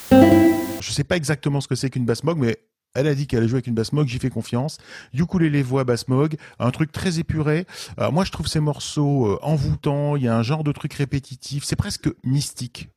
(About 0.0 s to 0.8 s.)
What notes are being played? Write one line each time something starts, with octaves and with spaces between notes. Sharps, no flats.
C4
E4
E4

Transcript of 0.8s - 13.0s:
Je sais pas exactement ce que c'est qu'une basse mog, mais elle a dit qu'elle a joué avec une basse mog. J'y fais confiance. Ukulele voix basse mog, un truc très épuré. Alors moi, je trouve ces morceaux euh, envoûtants. Il y a un genre de truc répétitif. C'est presque mystique.